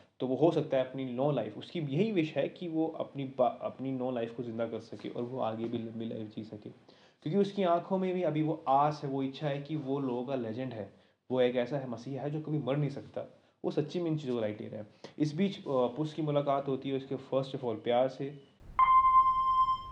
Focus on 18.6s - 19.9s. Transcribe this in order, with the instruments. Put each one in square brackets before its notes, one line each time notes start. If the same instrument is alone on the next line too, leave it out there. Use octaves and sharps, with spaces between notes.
[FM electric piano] C6